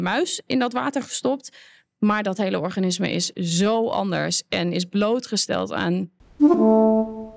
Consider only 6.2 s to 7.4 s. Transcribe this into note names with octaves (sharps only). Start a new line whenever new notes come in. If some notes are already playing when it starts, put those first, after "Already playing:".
D4
F4
A3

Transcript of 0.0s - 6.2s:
muis in dat water gestopt. Maar dat hele organisme is zo anders en is blootgesteld aan